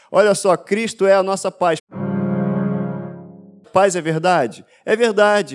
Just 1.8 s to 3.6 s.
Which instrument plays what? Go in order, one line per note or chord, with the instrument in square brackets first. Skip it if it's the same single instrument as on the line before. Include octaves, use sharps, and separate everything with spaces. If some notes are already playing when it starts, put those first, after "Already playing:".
[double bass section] G#2 C#3 F3 G3 G#3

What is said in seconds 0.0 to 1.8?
Olha só, Cristo é a nossa paz.